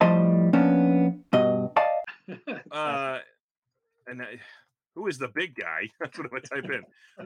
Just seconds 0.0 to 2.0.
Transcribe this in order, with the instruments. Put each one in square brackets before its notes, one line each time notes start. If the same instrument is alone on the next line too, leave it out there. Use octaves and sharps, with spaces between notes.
[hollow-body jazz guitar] A2 F3 G3 C5 D#5 A5
F3 A#3 B3 C#4 D4
G2 B2 D#5
D5 D#5 F5 A5